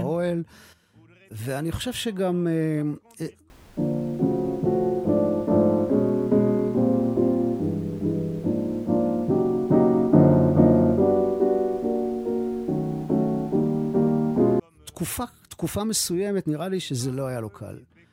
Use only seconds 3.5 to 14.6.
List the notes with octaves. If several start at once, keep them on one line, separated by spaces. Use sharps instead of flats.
D3 F3 A#3 D4
C#3 F3 A3 C#4 F#4
C#3 F3 A3 C#4 F#4
G#2 F3 A3 D4
G#2 F3 A3 D4
B2 G#3 C#4
B2 G#3 C#4
A#2 G3 C4 F4
A#2 G3 C4 F4
G2 E3 G#3
G2 E3 G#3
G#2 F3 A#3 D4 F4
G#2 F3 A#3 D4 F4
C#3 F#3 A#3 D#4 G4
C#3 F#3 A#3 D#4 G4
F#2 D3 F3 A#3 D#4
F#2 D3 F3 A#3 D#4
G3 B3 D4 F#4
G3 B3 D4 F#4
A#3 D4 F#4 A#4
A#3 D4 F#4 A#4
D#3 F#3 A3 C#4 F#4
D#3 F#3 A3 C#4 F#4
D#3 G3 A#3
D#3 G3 A#3
B2 G#3 C#4 F4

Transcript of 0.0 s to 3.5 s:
באוהל. ואני חושב שגם אה, אה,